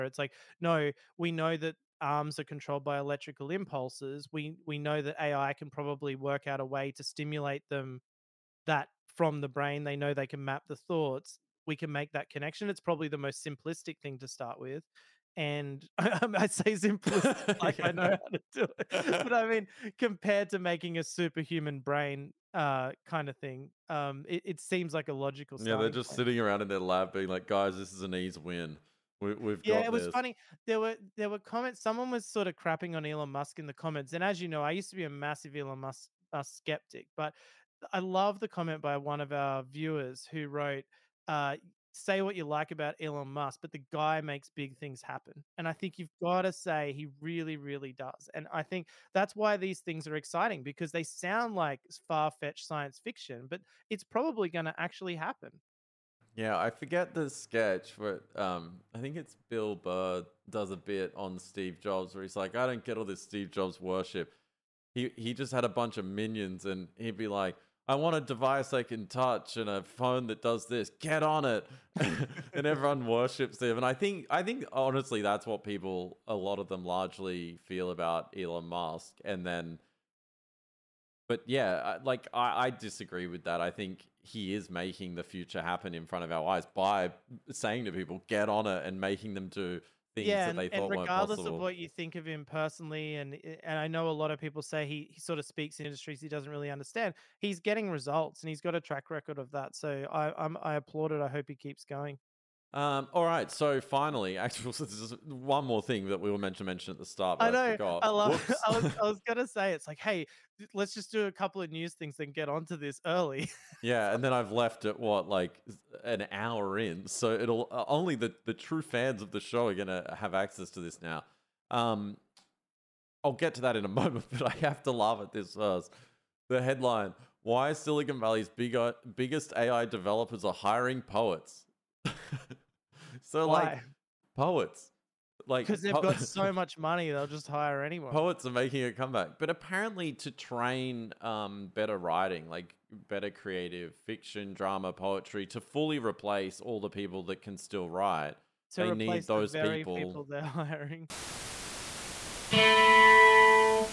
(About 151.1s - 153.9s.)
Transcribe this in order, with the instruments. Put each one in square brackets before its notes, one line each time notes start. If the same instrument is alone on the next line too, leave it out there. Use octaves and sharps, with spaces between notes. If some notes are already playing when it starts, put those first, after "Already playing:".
[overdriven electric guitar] A3 [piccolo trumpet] B5